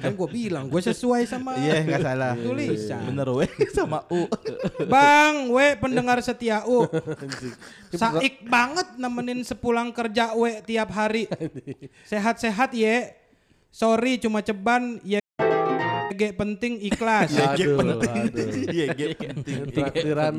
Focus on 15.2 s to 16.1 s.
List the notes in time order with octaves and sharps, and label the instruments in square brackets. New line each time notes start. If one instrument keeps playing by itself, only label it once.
[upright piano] E3 A4 [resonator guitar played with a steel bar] F#4 C5 E5 [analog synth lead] G4
[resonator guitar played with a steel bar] G3 G#4 E5
C4 F#4
[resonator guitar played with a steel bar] A#2 F3 F4 [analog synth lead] A#5
[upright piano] G#4